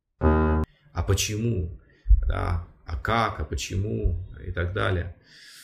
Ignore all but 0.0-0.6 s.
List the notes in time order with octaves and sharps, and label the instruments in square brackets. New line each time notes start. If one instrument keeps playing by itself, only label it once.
[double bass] D#2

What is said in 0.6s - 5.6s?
А почему? Да, а как, а почему и так далее.